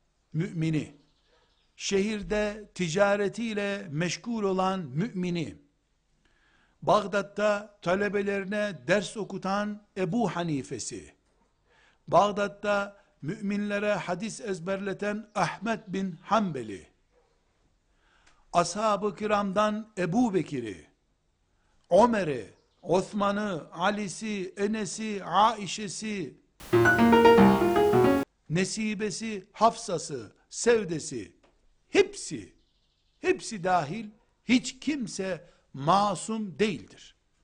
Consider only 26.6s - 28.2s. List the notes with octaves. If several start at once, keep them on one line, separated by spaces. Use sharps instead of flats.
A#2
F#6
A#3
A#4
A#4
C2
F4
G#4
B2
C#4